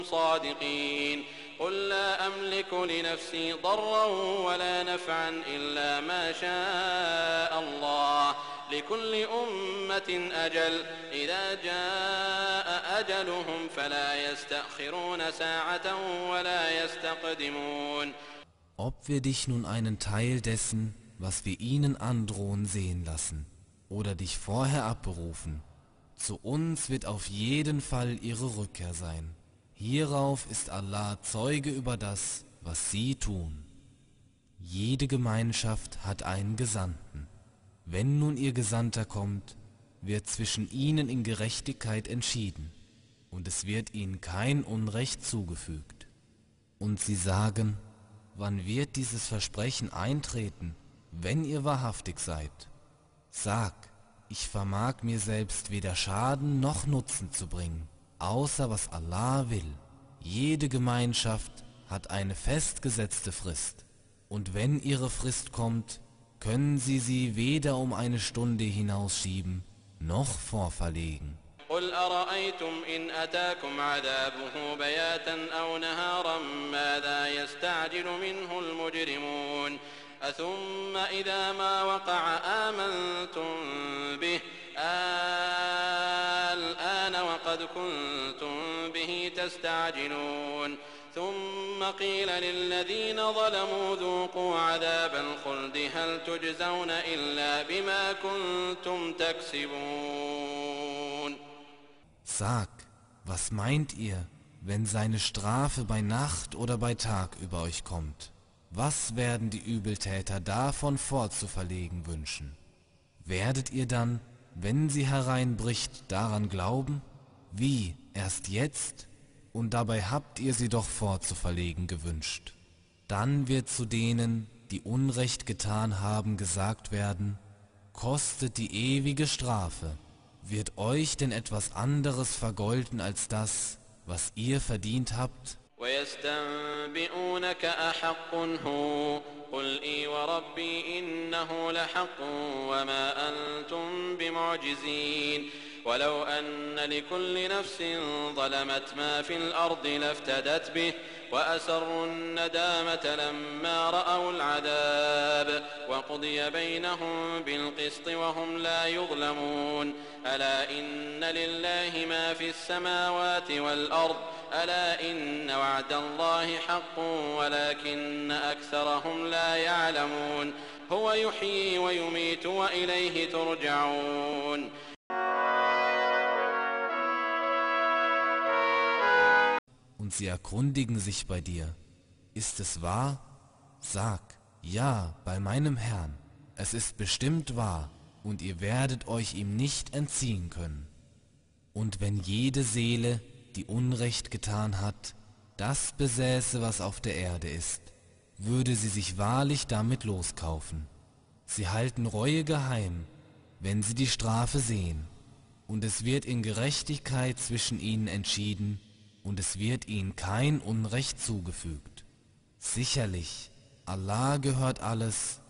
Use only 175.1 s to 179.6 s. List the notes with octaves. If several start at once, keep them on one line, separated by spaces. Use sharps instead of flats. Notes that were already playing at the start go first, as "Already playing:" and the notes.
Already playing: A#3 C#4 F#4
B4 D#5
A#4 C#5
B3 E4 C#5 E5
C#5 E5
A#4 C#5
G#3 B3 D#4 G#4 B4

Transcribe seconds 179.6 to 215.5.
Und sie erkundigen sich bei dir, ist es wahr? Sag, ja, bei meinem Herrn, es ist bestimmt wahr, und ihr werdet euch ihm nicht entziehen können. Und wenn jede Seele, die Unrecht getan hat, das besäße, was auf der Erde ist, würde sie sich wahrlich damit loskaufen. Sie halten Reue geheim, wenn sie die Strafe sehen, und es wird in Gerechtigkeit zwischen ihnen entschieden, und es wird ihnen kein Unrecht zugefügt. Sicherlich, Allah gehört alles,